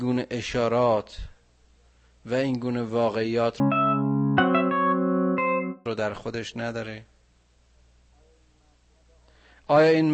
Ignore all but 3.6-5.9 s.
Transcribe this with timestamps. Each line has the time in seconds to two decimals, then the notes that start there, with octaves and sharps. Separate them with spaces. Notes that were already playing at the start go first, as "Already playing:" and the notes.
Already playing: C#3 G#3 C#4
3.72 E5
4.38 F#3 C4 F#5
4.55 E5
4.71 C#5
5.38 C5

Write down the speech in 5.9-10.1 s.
رو در خودش نداره؟ آیا این